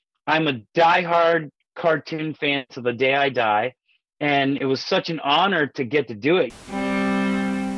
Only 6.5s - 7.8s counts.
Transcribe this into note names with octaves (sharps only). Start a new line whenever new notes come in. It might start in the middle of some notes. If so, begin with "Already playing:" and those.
G3 C4